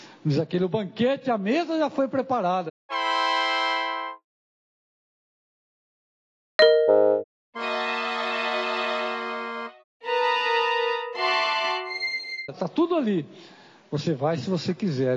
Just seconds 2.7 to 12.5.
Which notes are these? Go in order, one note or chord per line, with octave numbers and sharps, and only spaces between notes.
E4 A4 C5 G5 B5 C6
A#4 D#5
G#2
A#3 F#4 D#5 E5 A5 C6
A#4 B4 A5 A#5 D#6
F#4 E5 A5 C6 D6 F#6
C7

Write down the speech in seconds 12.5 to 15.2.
Está tudo ali. Você vai se você quiser.